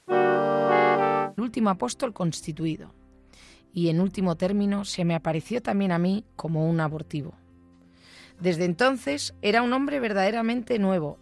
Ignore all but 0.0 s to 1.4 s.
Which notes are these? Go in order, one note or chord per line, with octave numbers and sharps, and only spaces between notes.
D3 G3 A#3 F#4
F#4 G#4
G4 A4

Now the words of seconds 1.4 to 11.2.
último apóstol constituido. Y en último término se me apareció también a mí como un abortivo. Desde entonces era un hombre verdaderamente nuevo